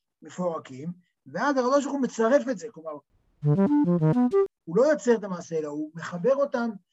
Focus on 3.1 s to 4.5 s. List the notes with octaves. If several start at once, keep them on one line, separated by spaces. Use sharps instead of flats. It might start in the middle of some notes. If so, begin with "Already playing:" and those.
D3
G3
D4
F3
D#3
B3
G4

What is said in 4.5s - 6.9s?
הוא לא יוצר את המעשה, אלא הוא מחבר אותם